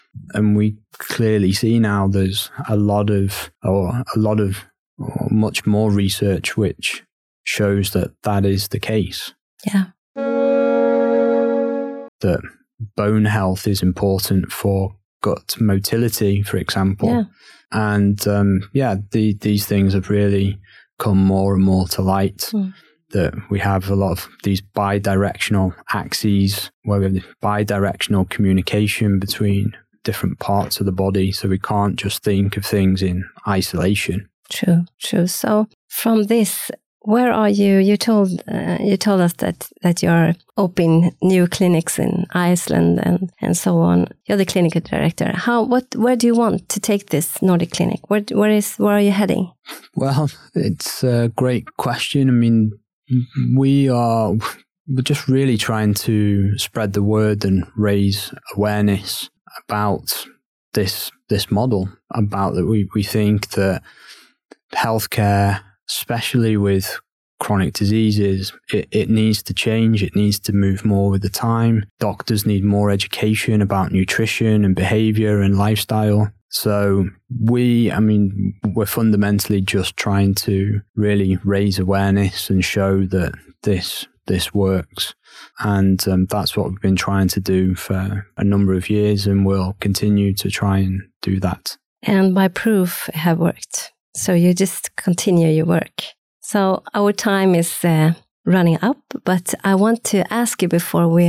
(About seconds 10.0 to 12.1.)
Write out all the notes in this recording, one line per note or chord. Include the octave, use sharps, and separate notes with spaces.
A#3 C#4